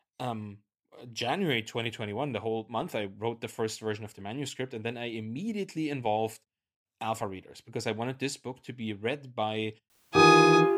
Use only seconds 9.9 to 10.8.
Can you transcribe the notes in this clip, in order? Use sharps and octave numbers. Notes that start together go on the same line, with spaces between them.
D#3 E3 F4 G4 G#5 D#6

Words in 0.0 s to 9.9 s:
Um, January 2021, the whole month, I wrote the first version of the manuscript, and then I immediately involved alpha readers because I wanted this book to be read by